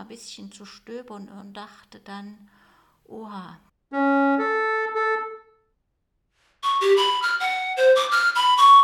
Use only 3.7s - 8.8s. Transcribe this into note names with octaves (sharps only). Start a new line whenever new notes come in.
C#4
A4
A4
C#6
G4
B5
F6
F#5
C5
D6
F6
B5
C#6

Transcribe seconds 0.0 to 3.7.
ein bisschen zu stöbern und dachte dann, oha,